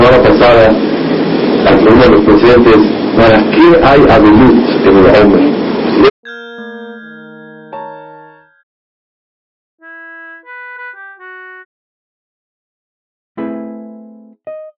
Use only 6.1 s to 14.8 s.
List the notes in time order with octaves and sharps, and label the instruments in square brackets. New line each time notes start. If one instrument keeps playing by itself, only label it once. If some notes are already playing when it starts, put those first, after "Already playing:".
[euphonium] A#3 [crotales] F6 G6 G#6
[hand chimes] A3
[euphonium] D#3
[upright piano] C#5 A5 A#5
[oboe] E4
B4
B4
G4
F#4
[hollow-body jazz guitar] A3 C4 E4 G#4 B4
D#5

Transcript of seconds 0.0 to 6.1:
semana pasada, a uno de los presentes, ¿para qué hay abelut en el hombre? Ya